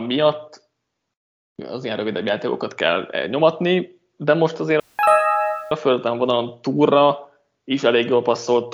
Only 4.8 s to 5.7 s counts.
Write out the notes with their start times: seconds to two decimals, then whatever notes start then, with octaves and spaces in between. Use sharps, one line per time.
4.99 G#5
5.03 E6
5.07 D#5